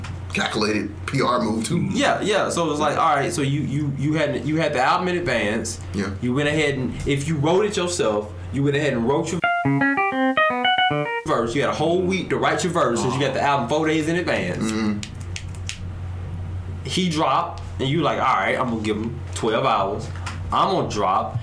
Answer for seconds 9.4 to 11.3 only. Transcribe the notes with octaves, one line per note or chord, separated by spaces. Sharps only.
F5
C#3
C#4
G4
C4
D#5
B3
F#5
F#5
D3
A#4